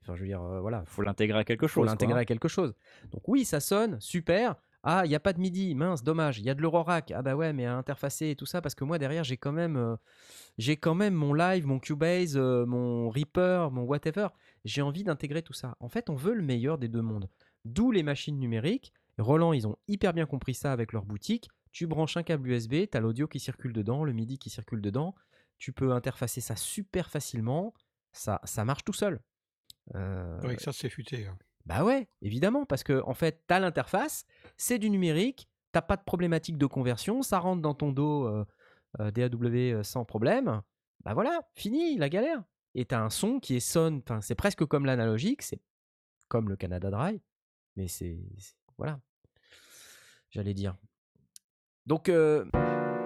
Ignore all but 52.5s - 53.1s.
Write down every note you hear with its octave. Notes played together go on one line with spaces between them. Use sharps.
D3 F3 A#3 D4 F#4 B4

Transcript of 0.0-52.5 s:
Enfin, je veux dire, euh, voilà, Faut l'intégrer à quelque chose. faut l'intégrer quoi. à quelque chose. Donc oui, ça sonne, super. Ah, il n'y a pas de MIDI, mince, dommage. Il y a de l'Eurorack. Ah bah ouais, mais à interfacer et tout ça, parce que moi derrière, j'ai quand même, euh, j'ai quand même mon live, mon Cubase, euh, mon Reaper, mon whatever. J'ai envie d'intégrer tout ça. En fait, on veut le meilleur des deux mondes. D'où les machines numériques. Roland, ils ont hyper bien compris ça avec leur boutique. Tu branches un câble USB, tu as l'audio qui circule dedans, le MIDI qui circule dedans. Tu peux interfacer ça super facilement. Ça, ça marche tout seul. Euh, Avec ça, c'est futé. hein. Bah ouais, évidemment, parce que en fait, t'as l'interface, c'est du numérique, t'as pas de problématique de conversion, ça rentre dans ton dos euh, euh, DAW euh, sans problème. Bah voilà, fini la galère. Et t'as un son qui est sonne, c'est presque comme l'analogique, c'est comme le Canada Dry, mais c'est voilà, j'allais dire. Donc